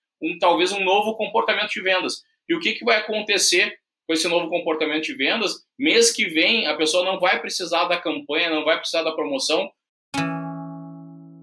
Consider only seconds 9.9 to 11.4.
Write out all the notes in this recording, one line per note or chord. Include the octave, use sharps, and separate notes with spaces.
E3 C#4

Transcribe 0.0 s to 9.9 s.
um, talvez um novo comportamento de vendas. E o que, que vai acontecer com esse novo comportamento de vendas? Mês que vem, a pessoa não vai precisar da campanha, não vai precisar da promoção